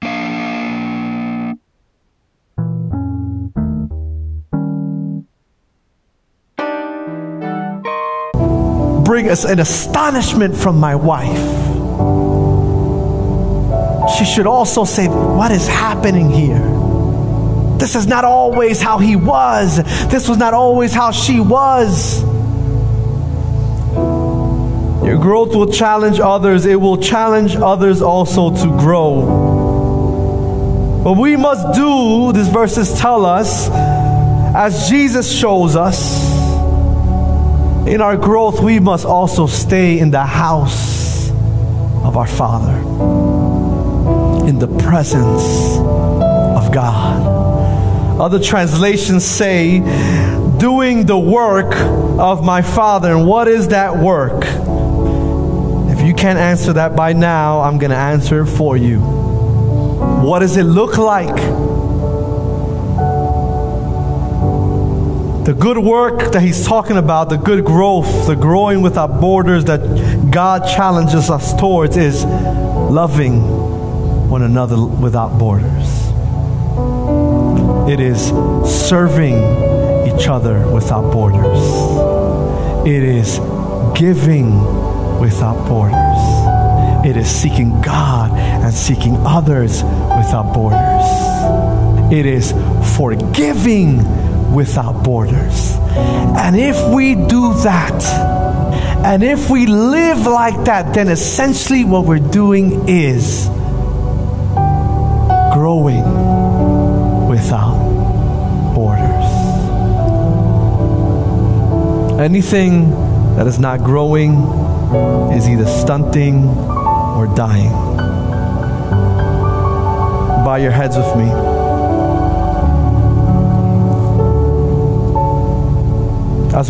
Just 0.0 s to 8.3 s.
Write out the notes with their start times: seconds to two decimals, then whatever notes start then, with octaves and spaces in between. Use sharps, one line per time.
0.03 A#3 D4 F5
2.58 A#2 E3
2.90 F2 A2 C4 C#4
3.56 E1 D#2 D#3 A3
3.91 D#2
4.53 D#3 G3 C#4
6.59 D4 D#4 G4 D5
7.07 E3
7.41 E3 G3 A4 F#5
7.85 A#4 D#5 C6 C#6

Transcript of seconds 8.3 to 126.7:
bring us an astonishment from my wife. She should also say, What is happening here? This is not always how he was. This was not always how she was. Your growth will challenge others, it will challenge others also to grow. But we must do, these verses tell us, as Jesus shows us, in our growth, we must also stay in the house of our Father, in the presence of God. Other translations say, doing the work of my Father. And what is that work? If you can't answer that by now, I'm going to answer it for you. What does it look like? The good work that he's talking about, the good growth, the growing without borders that God challenges us towards is loving one another without borders. It is serving each other without borders. It is giving without borders. It is seeking God and seeking others without borders. It is forgiving without borders. And if we do that, and if we live like that, then essentially what we're doing is Anything that is not growing is either stunting or dying. Bow your heads with me. As